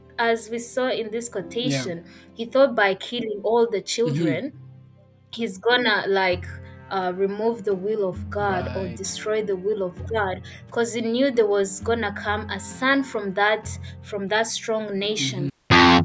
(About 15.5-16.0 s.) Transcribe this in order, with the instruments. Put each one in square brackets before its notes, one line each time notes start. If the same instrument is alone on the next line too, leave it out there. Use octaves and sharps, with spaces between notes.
[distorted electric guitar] F2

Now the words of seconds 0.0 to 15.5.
as we saw in this quotation, he thought by killing all the children, he's gonna like uh, remove the will of God or Right. destroy the will of God because he knew there was gonna come a son from that from that strong nation